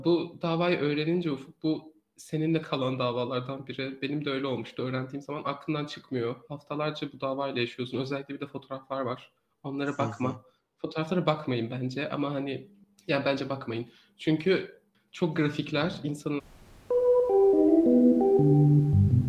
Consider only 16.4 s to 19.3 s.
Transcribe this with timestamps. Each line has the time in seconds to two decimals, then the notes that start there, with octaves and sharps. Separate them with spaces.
16.90 B4
17.29 G4
17.53 D#4
17.68 E4
17.86 B3
18.21 G4
18.39 D3
18.93 G2
19.11 B2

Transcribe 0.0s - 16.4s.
bu davayı öğrenince Ufuk bu seninle kalan davalardan biri. Benim de öyle olmuştu. Öğrendiğim zaman aklından çıkmıyor. Haftalarca bu davayla yaşıyorsun. Özellikle bir de fotoğraflar var. Onlara bakma. Fotoğraflara bakmayın bence ama hani ya bence bakmayın. Çünkü çok grafikler insanın